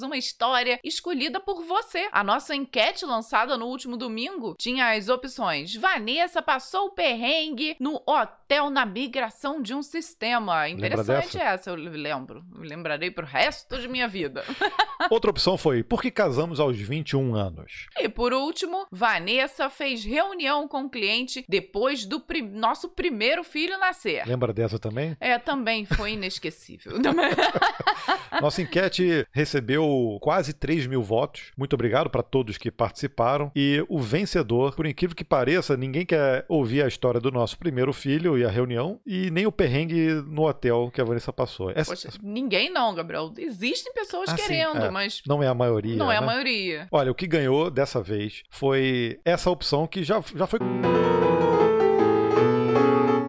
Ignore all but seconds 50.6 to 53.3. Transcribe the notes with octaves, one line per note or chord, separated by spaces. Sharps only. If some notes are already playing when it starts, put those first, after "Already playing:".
Already playing: B2 F#3 G3
F2 B4
A4
A#4
E3 B4
A#4
G#4
A3 A4
G4
A2 G#4
G#4
B2 A4
A4
C#4 G#4
A4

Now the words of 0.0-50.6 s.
uma história escolhida por você. A nossa enquete lançada no último domingo tinha as opções: Vanessa passou o perrengue no hotel na migração de um sistema. Interessante essa, eu lembro. lembrarei pro resto de minha vida. Outra opção foi: por que casamos aos 21 anos? E por último, Vanessa fez reunião com o cliente depois do pri nosso primeiro filho nascer. Lembra dessa também? É, também foi inesquecível. Nossa enquete recebeu quase 3 mil votos. Muito obrigado para todos que participaram. E o vencedor, por incrível que pareça, ninguém quer ouvir a história do nosso primeiro filho e a reunião, e nem o perrengue no hotel que a Vanessa passou. Essa... Poxa, ninguém não, Gabriel. Existem pessoas ah, querendo, sim, é. mas. Não é a maioria. Não né? é a maioria. Olha, o que ganhou dessa vez foi essa opção que já, já foi